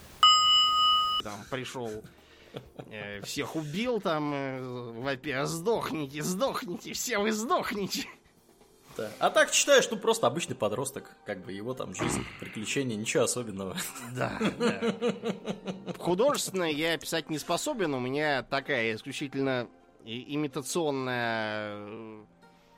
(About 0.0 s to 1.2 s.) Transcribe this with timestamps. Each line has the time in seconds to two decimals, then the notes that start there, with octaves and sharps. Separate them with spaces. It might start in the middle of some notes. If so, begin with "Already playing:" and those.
0.23 D#6